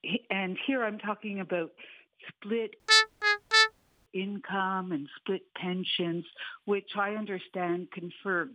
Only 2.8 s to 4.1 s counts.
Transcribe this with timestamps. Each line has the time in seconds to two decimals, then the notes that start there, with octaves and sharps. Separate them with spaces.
2.90 A4
3.22 G#4
3.53 A4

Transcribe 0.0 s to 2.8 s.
And here I'm talking about split